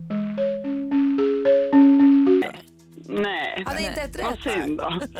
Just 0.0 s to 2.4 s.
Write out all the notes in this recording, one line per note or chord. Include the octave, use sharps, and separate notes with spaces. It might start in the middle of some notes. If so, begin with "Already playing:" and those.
Already playing: E3
G#3
C#5
C#4
C#4
G#4
C#5
C#4
C#4
F#4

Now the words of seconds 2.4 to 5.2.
kronor. Nej. Hade inte ett Vad rätt. synd då.